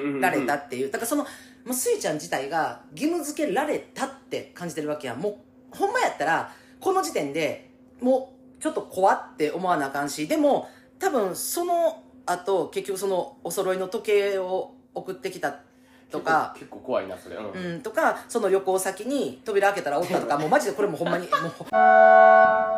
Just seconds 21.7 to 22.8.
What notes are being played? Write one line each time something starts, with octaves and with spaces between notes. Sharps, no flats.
A3 F#5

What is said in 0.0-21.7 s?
られたっていう。だからそのもうスイちゃん自体が義務付けられたって感じてるわけやん。もうほんまやったらこの時点でもうちょっと怖って思わなあかんしでも多分その後結局そのお揃いの時計を送ってきたとか結構怖いなそれ。うん、うん、とかその旅行先に扉開けたらおったとかもうマジでこれもほんまにもう